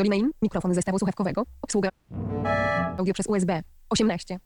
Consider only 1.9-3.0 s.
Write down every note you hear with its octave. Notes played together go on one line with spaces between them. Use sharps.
B1 G2 A#2
D3
D5 E5 G#5
E1 F2